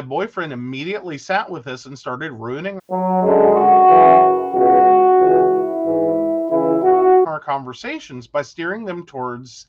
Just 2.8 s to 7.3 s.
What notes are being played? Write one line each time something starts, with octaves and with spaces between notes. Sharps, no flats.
F#3
F#2 D3 G#3
F#4
F#2 C#3 E3
C#2 B2 F#4
C#2 C#3 E3
E4
G#2 E3
C#2 C#3 E3 E4
F#4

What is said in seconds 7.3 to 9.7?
our conversations by steering them towards